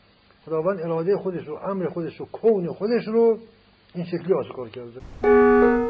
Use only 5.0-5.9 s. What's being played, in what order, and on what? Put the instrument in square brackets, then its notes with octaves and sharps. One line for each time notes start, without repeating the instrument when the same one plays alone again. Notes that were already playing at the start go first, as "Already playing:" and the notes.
[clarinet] B3 [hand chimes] G#4
[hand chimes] A#4